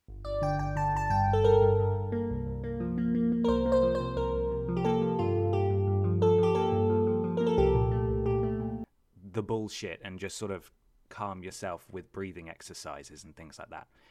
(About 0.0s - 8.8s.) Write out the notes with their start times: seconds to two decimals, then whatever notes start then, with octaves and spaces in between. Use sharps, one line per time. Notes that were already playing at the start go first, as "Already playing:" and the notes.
0.08 G1
0.25 G1 D5
0.42 D3 G5
0.59 G1 G5
0.76 D3 A5
0.94 G1 A5
1.10 G2 G5
1.28 G1
1.33 A4
1.44 G2 A#4
1.62 G2
1.79 G2
1.95 G2
2.12 A#3
2.30 C2
2.47 C2
2.64 A#3
2.80 F3
2.98 A#3
3.15 A#3
3.32 A#3
3.44 A#4
3.48 C2 C5
3.66 A#3
3.72 C5
3.83 F3
3.95 C5
4.00 C3
4.16 C2 A#4
4.33 C2
4.51 C3
4.68 F3
4.77 G4
4.85 A#3 A4
5.02 F3
5.19 G2 F4
5.37 G2
5.53 G2 G4
5.70 G2
5.87 G2
6.04 F3
6.22 F3 A4
6.38 F3 G4
6.55 A#3 A4
6.72 G2
6.89 F3
7.07 F3
7.24 F3
7.37 A#3 A#4
7.47 A4
7.58 C2 G4
7.75 A#2
7.91 A3
8.09 C2
8.26 A#2 G4
8.43 A3
8.60 A#2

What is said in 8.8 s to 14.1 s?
the bullshit and just sort of calm yourself with breathing exercises and things like that.